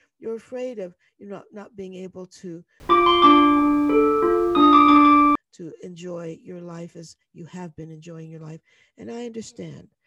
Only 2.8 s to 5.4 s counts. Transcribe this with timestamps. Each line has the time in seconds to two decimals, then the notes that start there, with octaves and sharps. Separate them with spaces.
2.89 F4 D6
3.06 C6
3.22 D4 D6
3.57 D4
3.89 A4
4.22 F4
4.55 D4 D#6
4.73 D6
4.88 D4 D6
5.05 D6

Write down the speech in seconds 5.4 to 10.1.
to enjoy your life as you have been enjoying your life. And I understand.